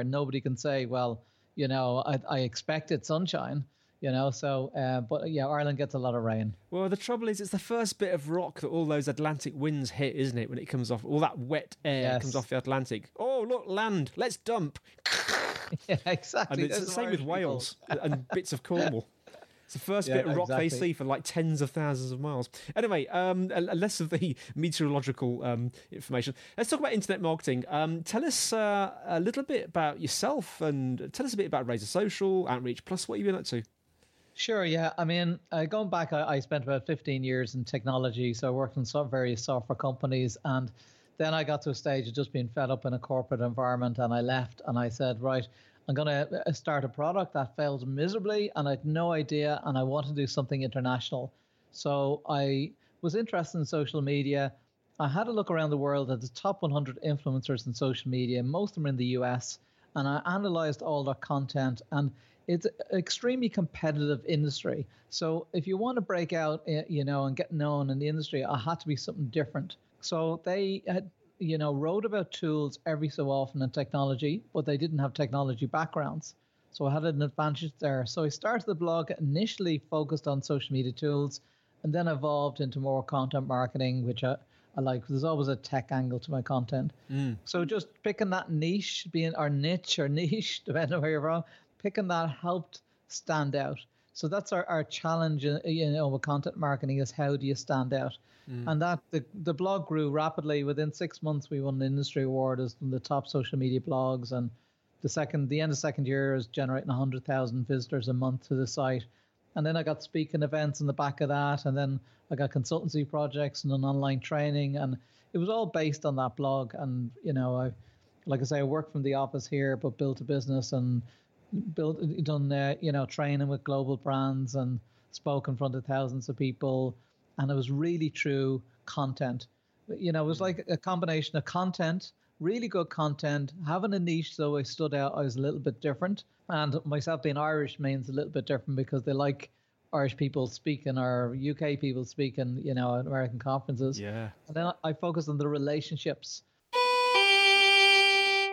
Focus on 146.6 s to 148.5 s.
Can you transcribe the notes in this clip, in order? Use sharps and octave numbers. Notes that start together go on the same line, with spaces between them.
B4
G4